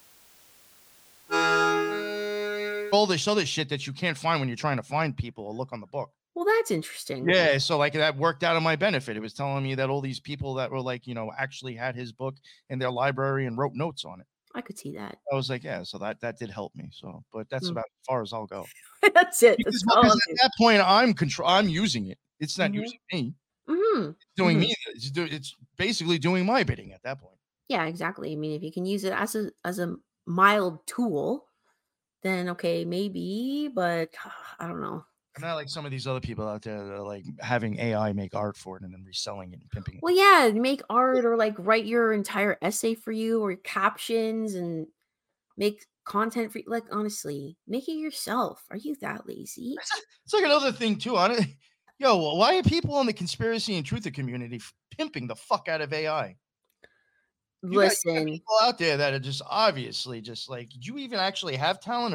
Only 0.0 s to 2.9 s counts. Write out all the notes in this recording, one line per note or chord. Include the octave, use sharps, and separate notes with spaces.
E3 G#4 F6
G#3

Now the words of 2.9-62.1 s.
all this other shit that you can't find when you're trying to find people or look on the book. Well, that's interesting. Yeah, so like that worked out in my benefit. It was telling me that all these people that were like, you know, actually had his book in their library and wrote notes on it. I could see that. I was like, yeah, so that that did help me. So, but that's Mm. about as far as I'll go. that's it. Because, That's because at that point, I'm control. I'm using it. It's not Mhm. using me. Mhm. It's doing Mhm. me. It's, do, it's basically doing my bidding at that point. Yeah, exactly. I mean, if you can use it as a as a mild tool, then okay, maybe, but I don't know. I'm not like some of these other people out there that are like having AI make art for it and then reselling it and pimping it. Well, yeah, make art or like write your entire essay for you or captions and make content for you. like honestly, make it yourself. Are you that lazy? It's like another thing too. On it, yo, why are people in the conspiracy and truther community pimping the fuck out of AI? You got- got Listen, people out there that are just obviously just like, do you even actually have talent,